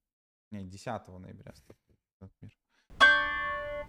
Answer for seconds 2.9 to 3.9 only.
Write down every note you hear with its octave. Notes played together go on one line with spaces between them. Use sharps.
D4 C#6 G6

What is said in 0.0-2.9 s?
Не, 10 ноября стартует этот мир.